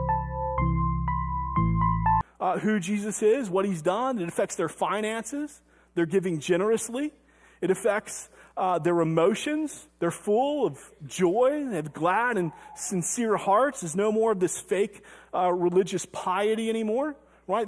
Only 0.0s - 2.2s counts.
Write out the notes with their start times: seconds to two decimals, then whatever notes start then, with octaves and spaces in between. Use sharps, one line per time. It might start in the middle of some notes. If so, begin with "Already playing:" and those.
Already playing: C2 C3 E3 C5 B5
0.09 A5
0.58 C2 C3 E3 C6
1.08 B5
1.56 A1 A2 E3 C6
1.81 B5
2.06 A5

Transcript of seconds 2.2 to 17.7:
uh, who Jesus is, what he's done. It affects their finances. They're giving generously. It affects uh, their emotions. They're full of joy. They have glad and sincere hearts. There's no more of this fake uh, religious piety anymore right?